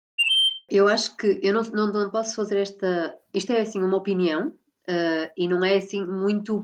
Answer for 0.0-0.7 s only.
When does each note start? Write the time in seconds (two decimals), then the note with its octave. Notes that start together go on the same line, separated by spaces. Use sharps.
0.19 F7
0.24 E7
0.29 G7